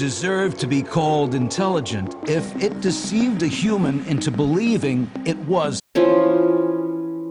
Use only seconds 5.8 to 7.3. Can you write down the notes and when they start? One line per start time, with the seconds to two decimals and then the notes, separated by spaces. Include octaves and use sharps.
5.95 E3 F3 C#4